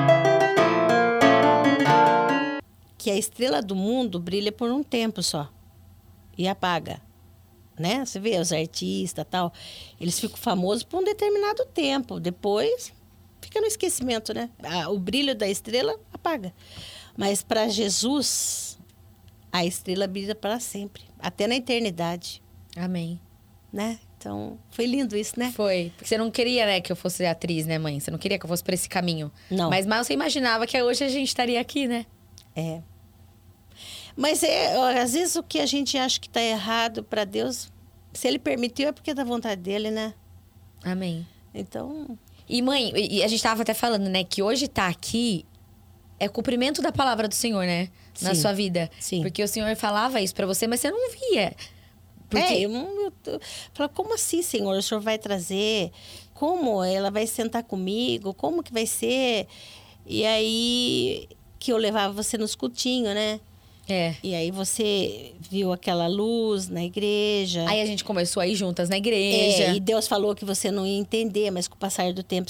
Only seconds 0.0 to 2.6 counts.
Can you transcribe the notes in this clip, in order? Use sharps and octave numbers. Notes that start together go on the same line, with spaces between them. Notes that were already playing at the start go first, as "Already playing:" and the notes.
Already playing: C#3 E3
E5
G4
G4
A#2 F3 A3 E4
A#3
A#2 F3 A3 C#4
D4
C#4
C#4
D3 F3 A#3 D4
A#3
C#4